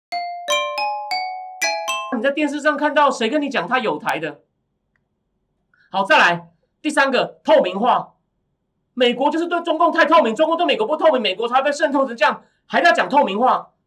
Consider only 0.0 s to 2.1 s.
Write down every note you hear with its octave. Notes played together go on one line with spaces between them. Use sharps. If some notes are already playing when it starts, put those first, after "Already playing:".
F5
D5 C6 D7
G#5
F#5
E5 G#5 G#6 B6 D7
C6 E7